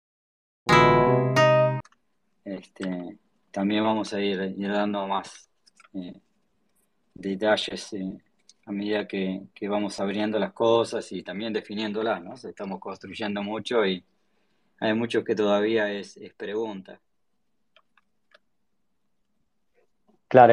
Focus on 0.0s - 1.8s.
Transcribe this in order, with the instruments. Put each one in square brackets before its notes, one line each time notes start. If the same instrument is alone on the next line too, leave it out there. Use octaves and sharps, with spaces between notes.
[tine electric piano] A1 D3 F4 [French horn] B2 [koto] G#3 E4
[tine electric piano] C3
[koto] D#4 [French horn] D#5